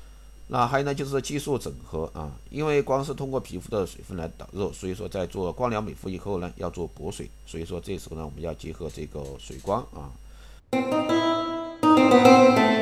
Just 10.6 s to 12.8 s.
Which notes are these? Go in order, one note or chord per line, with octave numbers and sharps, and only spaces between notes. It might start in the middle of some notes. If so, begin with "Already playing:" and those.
C4
D#4
E4
D#4
C4
B3
C4
A3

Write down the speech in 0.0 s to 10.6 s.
那还有呢，就是技术整合啊，因为光是通过皮肤的水分来导热，所以说在做光疗美肤以后呢，要做补水，所以说这时候呢，我们要结合这个水光啊，